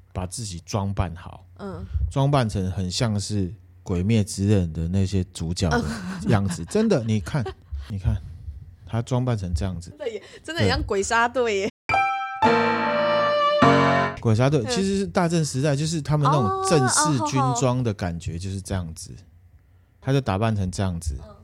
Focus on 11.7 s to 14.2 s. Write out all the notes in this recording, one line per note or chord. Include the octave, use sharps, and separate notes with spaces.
G5 E6 D7
A1 A#3 A5
D5
F#2 C#3 A#3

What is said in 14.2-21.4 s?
鬼杀队其实是大正时代，就是他们那种正式军装的感觉，就是这样子。他就打扮成这样子，